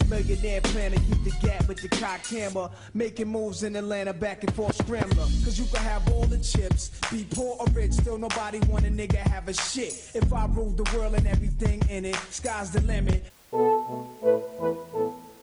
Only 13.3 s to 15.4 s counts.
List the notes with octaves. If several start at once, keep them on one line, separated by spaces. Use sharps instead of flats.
B2 B3 A4
B2 A3
A2 A3 B4
E2 E3 A3 B4
A2 E3 B3 A4